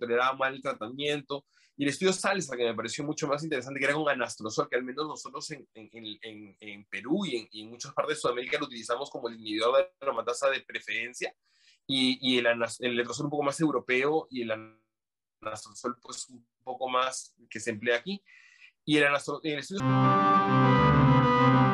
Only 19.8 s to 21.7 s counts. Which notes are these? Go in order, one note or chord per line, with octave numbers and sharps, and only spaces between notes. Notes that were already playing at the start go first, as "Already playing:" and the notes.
Already playing: C3
G3
D4
G3
G3
C3
B3
D2
C3
B3
B3
C3
G3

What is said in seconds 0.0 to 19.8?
toleraban mal el tratamiento. Y el estudio Salsa, que me pareció mucho más interesante, que era con anastrozol, que al menos nosotros en, en, en, Perú y, en, muchas partes de Sudamérica lo utilizamos como el inhibidor de aromatasa de preferencia, y, y el, el un poco más europeo y el anastrozol pues un poco más que se emplea aquí. Y el, el estudio